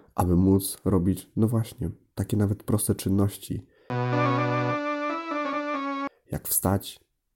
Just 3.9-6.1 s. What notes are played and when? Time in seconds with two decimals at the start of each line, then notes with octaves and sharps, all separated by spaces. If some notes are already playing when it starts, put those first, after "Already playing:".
Already playing: B2
4.12 D4
4.25 C#4
4.38 D4
5.09 E4
5.31 D4
5.45 C#4
5.52 D4
5.74 C#4